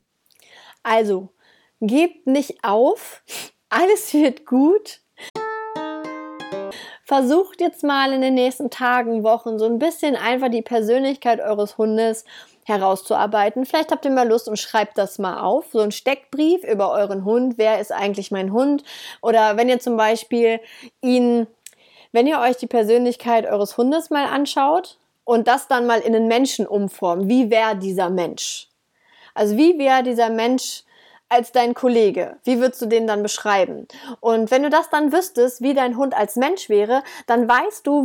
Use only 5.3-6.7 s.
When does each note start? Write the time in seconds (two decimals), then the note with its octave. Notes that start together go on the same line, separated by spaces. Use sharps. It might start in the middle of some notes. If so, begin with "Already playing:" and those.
5.35 A4
5.76 D#4
6.04 C5
6.40 G#5
6.52 G3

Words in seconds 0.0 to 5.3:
Also, gebt nicht auf. Alles wird gut.